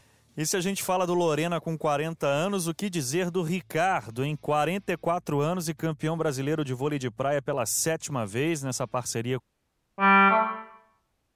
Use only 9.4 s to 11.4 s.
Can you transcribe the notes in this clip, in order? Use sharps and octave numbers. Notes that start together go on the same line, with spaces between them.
G3
A3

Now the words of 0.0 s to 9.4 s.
E se a gente fala do Lorena com 40 anos, o que dizer do Ricardo, em 44 anos e campeão brasileiro de vôlei de praia pela sétima vez nessa parceria